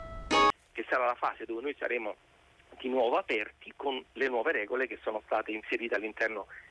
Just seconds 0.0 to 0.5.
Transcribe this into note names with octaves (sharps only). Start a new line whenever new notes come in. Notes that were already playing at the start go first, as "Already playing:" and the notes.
Already playing: E5
D#4 G#4 C#5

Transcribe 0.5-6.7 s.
che sarà la fase dove noi saremo di nuovo aperti con le nuove regole che sono state inserite all'interno